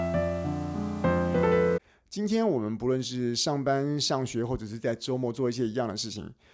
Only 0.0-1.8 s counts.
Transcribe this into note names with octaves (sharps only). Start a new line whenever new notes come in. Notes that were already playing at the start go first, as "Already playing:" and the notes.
Already playing: F2 E5
F2 D5
D3
G#3
F2 C5
F2 B4
A4
B4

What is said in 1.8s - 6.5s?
今天我们不论是上班、上学，或者是在周末做一些一样的事情，